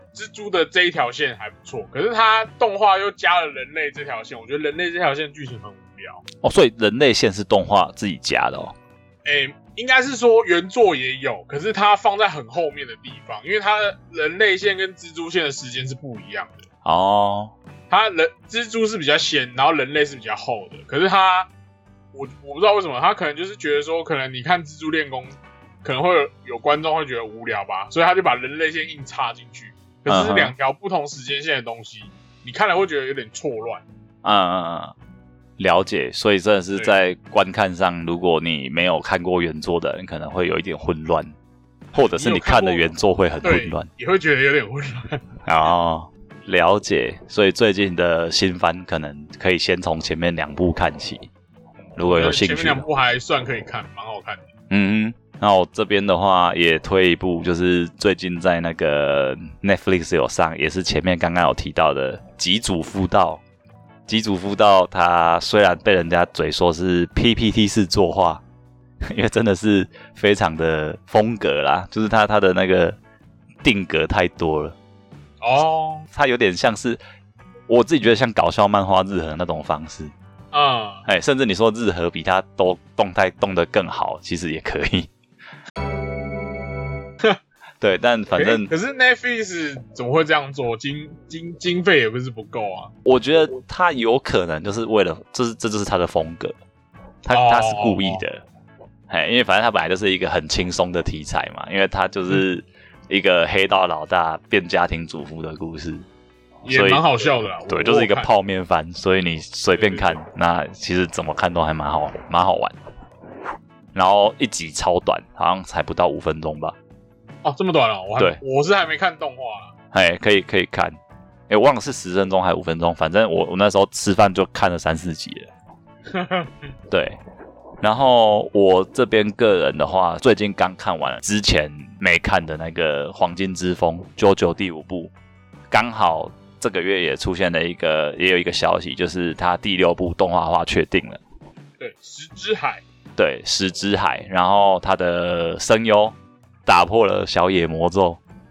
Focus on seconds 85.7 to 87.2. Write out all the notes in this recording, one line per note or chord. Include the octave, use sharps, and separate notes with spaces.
C#2 C#3 G3 B4 E5 C#7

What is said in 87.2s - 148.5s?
对，但反正可是 Netflix 怎么会这样做？经经经费也不是不够啊。我觉得他有可能就是为了，这是这就是他的风格，他哦他是故意的，哎，因为反正他本来就是一个很轻松的题材嘛，因为他就是一个黑道老大变家庭主妇的故事，也蛮好笑的啦。对，就是一个。泡面番，所以你随便看那其实怎么看都还蛮好，蛮好玩。然后一集超短，好像才不到五分钟吧，哦，这么短哦，我还对我是还没看动画啦。哎，可以可以看，哎，忘了是十分钟还是五分钟，反正我我那时候吃饭就看了三四集了。对，然后我这边个人的话，最近刚看完了之前没看的那个《黄金之风》九九第五部，刚好这个月也出现了一个，也有一个消息，就是它第六部动画化确定了。对，石之海，对，石之海，然后它的声优打破了小野魔咒。